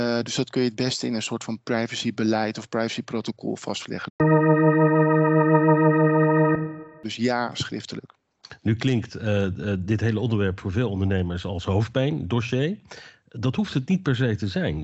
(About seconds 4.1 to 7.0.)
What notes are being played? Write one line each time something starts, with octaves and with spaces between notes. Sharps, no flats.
D#3 D#4